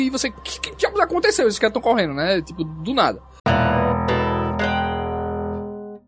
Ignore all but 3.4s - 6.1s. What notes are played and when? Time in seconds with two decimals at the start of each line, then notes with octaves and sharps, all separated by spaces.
3.46 E1 A#2 E3 B3
4.08 B2 E4 A4
4.59 G#3 F#5 G5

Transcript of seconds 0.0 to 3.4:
e você. Que, que diabos aconteceu? Esses caras estão correndo, né? Tipo, do nada.